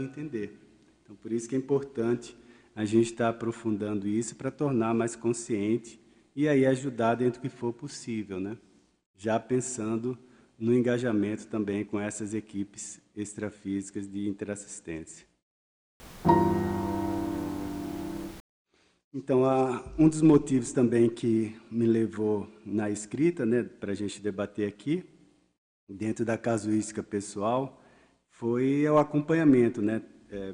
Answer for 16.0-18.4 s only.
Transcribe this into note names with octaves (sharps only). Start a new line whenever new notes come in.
E2 G2 F4 A#5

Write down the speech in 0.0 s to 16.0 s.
entender. Então, por isso que é importante a gente estar aprofundando isso para tornar mais consciente e aí ajudar dentro do que for possível, né? Já pensando no engajamento também com essas equipes extrafísicas de interassistência.